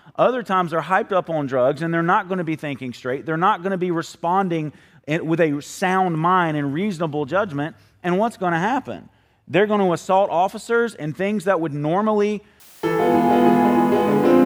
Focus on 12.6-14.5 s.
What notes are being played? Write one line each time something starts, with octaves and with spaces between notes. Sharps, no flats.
E3 A4
G#3 B3 F4
E3 G#4
G#3 B3 F4
E3 G#4
G#3 B3
E3
G#3 B3
D3
F3 G#3 C4